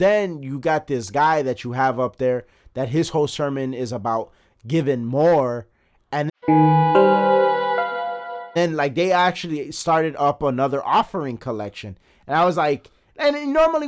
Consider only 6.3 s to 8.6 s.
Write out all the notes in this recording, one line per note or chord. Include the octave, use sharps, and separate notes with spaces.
D#3 B4 G#5
G3 C5 F6
F5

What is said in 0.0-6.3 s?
then you got this guy that you have up there that his whole sermon is about giving more. And